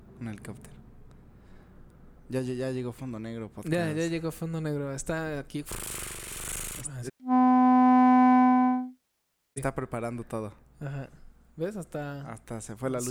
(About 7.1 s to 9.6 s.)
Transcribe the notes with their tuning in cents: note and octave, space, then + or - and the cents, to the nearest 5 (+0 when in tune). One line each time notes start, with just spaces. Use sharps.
B3 +40